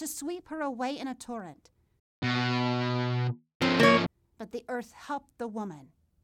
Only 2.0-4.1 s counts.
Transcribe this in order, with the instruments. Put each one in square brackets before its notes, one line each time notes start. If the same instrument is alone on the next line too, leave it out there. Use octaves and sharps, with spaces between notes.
[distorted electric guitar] B2
[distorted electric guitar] F3 C#4 [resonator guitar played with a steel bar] C4
[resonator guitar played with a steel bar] A#3 C#5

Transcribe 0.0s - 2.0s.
sweep her away in a torrent.